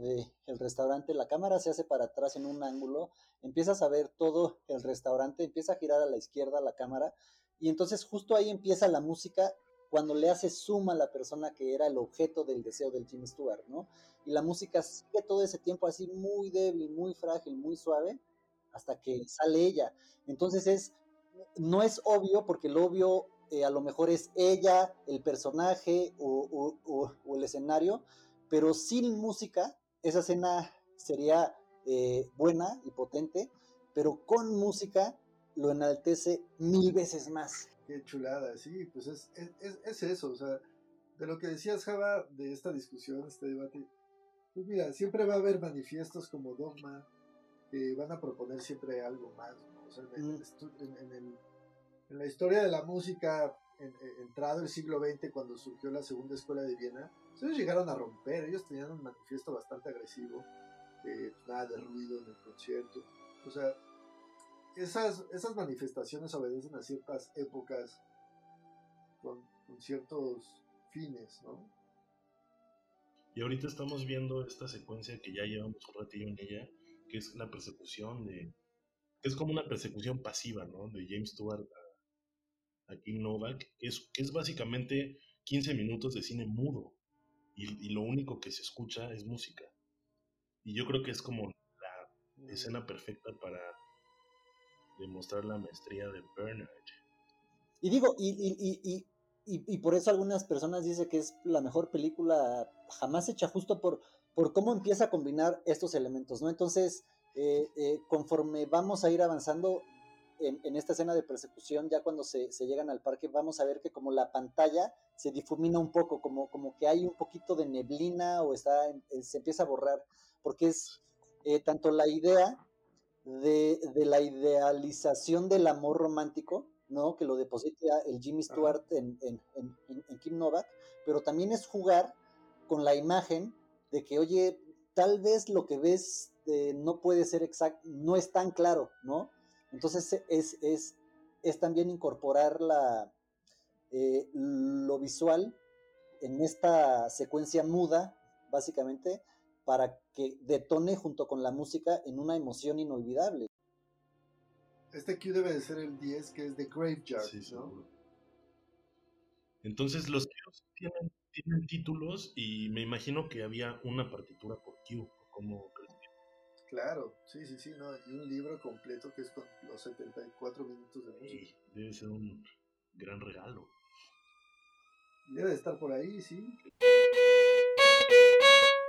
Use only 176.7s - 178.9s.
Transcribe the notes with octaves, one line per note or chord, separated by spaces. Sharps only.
B4
B4
C#5
B4
C#5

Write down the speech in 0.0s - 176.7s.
de, el restaurante, la cámara se hace para atrás en un ángulo, empiezas a ver todo el restaurante, empieza a girar a la izquierda la cámara, y entonces justo ahí empieza la música cuando le hace suma a la persona que era el objeto del deseo del Jimmy Stewart, ¿no? Y la música sigue todo ese tiempo así muy débil, muy frágil, muy suave, hasta que sale ella. Entonces es, no es obvio, porque lo obvio eh, a lo mejor es ella, el personaje o, el escenario, pero sin música, esa escena sería eh, buena y potente, pero con música lo enaltece mil veces más. Qué chulada, sí, pues es, es, eso, o sea, de lo que decías, Java, de esta discusión, este debate, pues mira, siempre va a haber manifiestos como Dogma que van a proponer siempre algo más, o sea, en, mm. La historia de la música, entrado el siglo XX, cuando surgió la segunda escuela de Viena, pues ellos llegaron a romper, ellos tenían un manifiesto bastante agresivo, eh, pues nada de ruido en el concierto, o sea, esas, esas manifestaciones obedecen a ciertas épocas con, ciertos fines, ¿no? Y ahorita estamos viendo esta secuencia que ya llevamos un ratillo en ella, que es la persecución de... que es como una persecución pasiva, ¿no? De James Stewart a, Kim Novak, que es, que es básicamente 15 minutos de cine mudo. Y, y, lo único que se escucha es música. Y yo creo que es como la escena perfecta para demostrar la maestría de Bernard. Y digo, y, y, por eso algunas personas dicen que es la mejor película jamás hecha, justo por, por cómo empieza a combinar estos elementos, ¿no? Entonces, eh, eh, conforme vamos a ir avanzando en, esta escena de persecución, ya cuando se, llegan al parque, vamos a ver que como la pantalla se difumina un poco, como, como que hay un poquito de neblina o está, eh, se empieza a borrar, porque es tanto la idea de, la idealización del amor romántico, ¿no? Que lo deposita el Jimmy Stewart en, Kim Novak, pero también es jugar con la imagen de que, oye, tal vez lo que ves eh, no puede ser exacto, no es tan claro, ¿no? Entonces es, es, es también incorporar la, eh, lo visual en esta secuencia muda, básicamente, para que detone junto con la música en una emoción inolvidable. Este Q debe de ser el 10 que es de Graveyard, sí, ¿no? Entonces los Qs tienen, tienen, títulos y me imagino que había una partitura por Q, como Claro, sí, sí, sí, no, y un libro completo que es con los 74 minutos de música. debe ser un gran regalo. Debe de estar por ahí, sí.